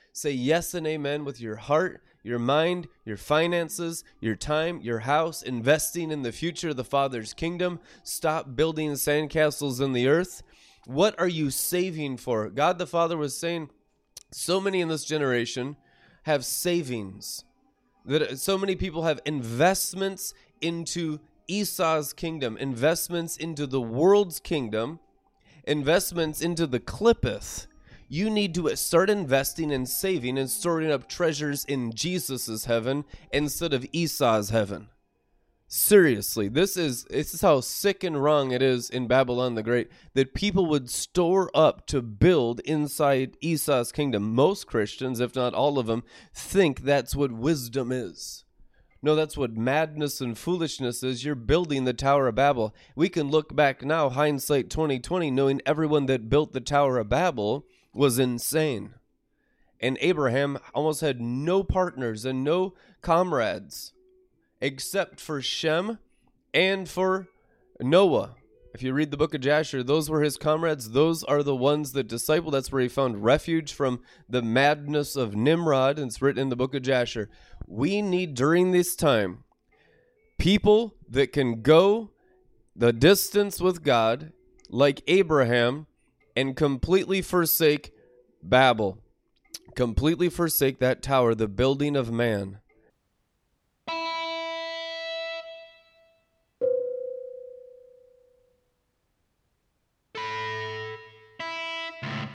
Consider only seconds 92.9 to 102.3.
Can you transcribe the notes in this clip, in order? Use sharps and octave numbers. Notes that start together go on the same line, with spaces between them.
E5 B5
B4 C5
A4 B5
E4
C#2 A2